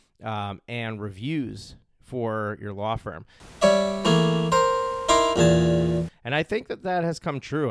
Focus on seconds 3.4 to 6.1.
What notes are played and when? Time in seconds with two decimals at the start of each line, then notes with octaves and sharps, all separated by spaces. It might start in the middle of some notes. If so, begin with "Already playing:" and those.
3.62 G3 C#5 D5 E5
4.05 E3 A3 A#3 G#4
4.52 A#4 C5
5.09 D#4 E4 A#4 A#5 C6 D6
5.36 E2 A#2 G#4 A5